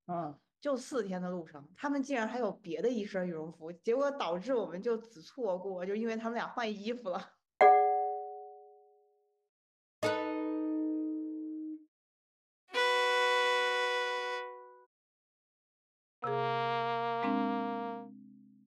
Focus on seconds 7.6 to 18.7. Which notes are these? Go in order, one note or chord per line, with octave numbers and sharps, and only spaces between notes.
G#4 D5 F#5
D#4 A4 B4
F#4 B4
C3 A#3 G#4
G#3 C4 D4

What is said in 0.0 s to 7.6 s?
啊。就四天的路程，他们竟然还有别的一身羽绒服，结果导致我们就只错过，就因为他们俩换衣服了。